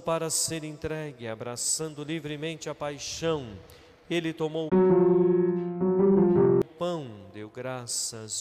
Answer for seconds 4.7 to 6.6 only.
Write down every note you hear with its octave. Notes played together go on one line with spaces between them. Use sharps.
F#3
F3
F#3
G3
F3
C3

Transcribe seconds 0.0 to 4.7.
para ser entregue, abraçando livremente a paixão, ele tomou